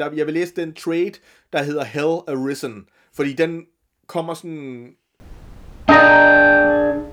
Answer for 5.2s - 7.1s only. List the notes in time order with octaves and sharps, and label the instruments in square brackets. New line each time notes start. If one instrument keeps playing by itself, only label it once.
[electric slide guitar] D4 G#4 D5 [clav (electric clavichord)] D#5 A#5 [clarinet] G5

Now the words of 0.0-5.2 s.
Der, jeg vil læse den trade, der hedder Hell Arisen, fordi den kommer sådan